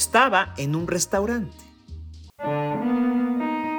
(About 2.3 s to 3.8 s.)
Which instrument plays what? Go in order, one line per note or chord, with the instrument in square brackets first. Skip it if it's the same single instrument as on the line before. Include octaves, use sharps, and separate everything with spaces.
[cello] D3 D4
A#3 B3
D#4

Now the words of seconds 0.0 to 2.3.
estaba en un restaurante.